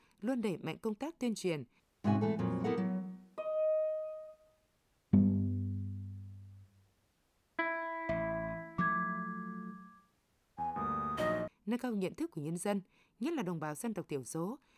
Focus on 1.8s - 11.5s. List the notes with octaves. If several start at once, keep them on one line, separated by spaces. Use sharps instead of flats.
G#2 C3 C#4 F#4 E5 G#5
E3 A3 A4
F2 A#2 F#3
B3 E4 G4 A4 A#4 F#5
F#3
D#5
G2 G3 B3
E4
A1 E5
F3 F#3 A3 D6 G#6
E2 G#5
D2 G2 A#3 D#6
A#1 F#3 D#4 D#5